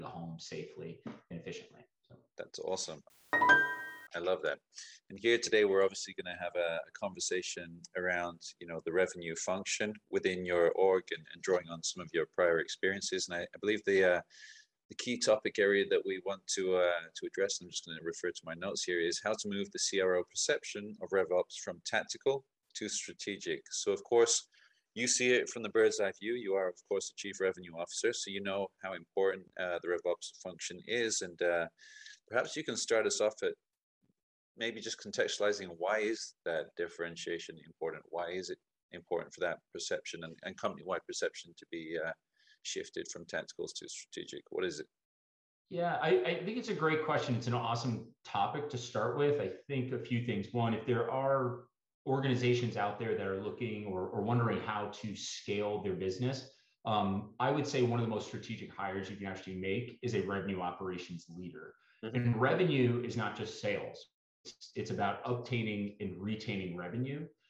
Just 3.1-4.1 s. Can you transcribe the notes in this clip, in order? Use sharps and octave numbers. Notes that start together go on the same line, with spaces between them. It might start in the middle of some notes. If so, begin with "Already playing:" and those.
A#6
B5
G6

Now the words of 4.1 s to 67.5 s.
I love that. And here today, we're obviously going to have a, a conversation around, you know, the revenue function within your org and, and drawing on some of your prior experiences. And I, I believe the uh, the key topic area that we want to uh, to address, I'm just going to refer to my notes here, is how to move the CRO perception of RevOps from tactical to strategic. So, of course, you see it from the bird's eye view. You are, of course, the chief revenue officer, so you know how important uh, the RevOps function is. And uh, perhaps you can start us off at maybe just contextualizing why is that differentiation important? Why is it important for that perception and, and company-wide perception to be uh, shifted from tacticals to strategic? What is it? Yeah, I, I, think it's a great question. It's an awesome topic to start with. I think a few things. One, if there are organizations out there that are looking or, or wondering how to scale their business, um, I would say one of the most strategic hires you can actually make is a revenue operations leader. Mm-hmm. And revenue is not just sales, it's, it's about obtaining and retaining revenue.